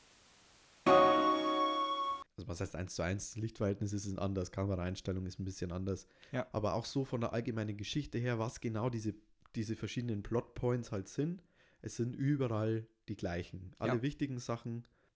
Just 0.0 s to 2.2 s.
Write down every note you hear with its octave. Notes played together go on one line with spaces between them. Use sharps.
C#4 D#4 F4 F#4 F#5 C#6 D#6